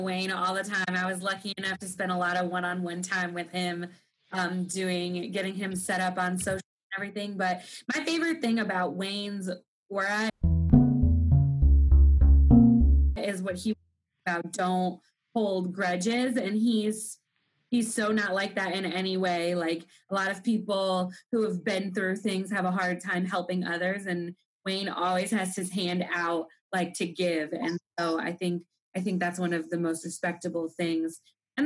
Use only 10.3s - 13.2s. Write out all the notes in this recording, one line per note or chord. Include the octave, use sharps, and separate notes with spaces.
E2
C#3 A3 B3
E2
C#3
C#2
C#2
C#2
B2 A#3 C4
C#2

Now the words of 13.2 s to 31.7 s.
is what he about don't hold grudges, and he's he's so not like that in any way. Like a lot of people who have been through things have a hard time helping others, and Wayne always has his hand out like to give. And so I think I think that's one of the most respectable things. And